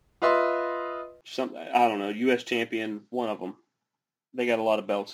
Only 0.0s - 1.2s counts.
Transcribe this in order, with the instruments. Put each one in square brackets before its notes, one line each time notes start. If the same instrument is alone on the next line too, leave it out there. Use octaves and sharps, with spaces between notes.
[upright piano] F4 B4 D#5 E5 C6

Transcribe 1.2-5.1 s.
Some I don't know, U.S. champion. One of them. They got a lot of belts.